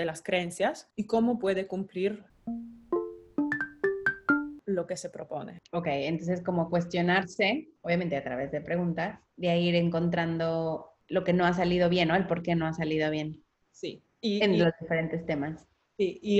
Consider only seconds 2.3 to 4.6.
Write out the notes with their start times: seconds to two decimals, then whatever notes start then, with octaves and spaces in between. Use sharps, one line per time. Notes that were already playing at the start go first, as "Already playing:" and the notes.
2.47 A#3
2.93 F4 A4
3.38 D4
3.52 A6
3.61 G6
3.84 G4 A6
4.06 G6
4.29 D4 F6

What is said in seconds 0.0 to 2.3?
las creencias y cómo puede cumplir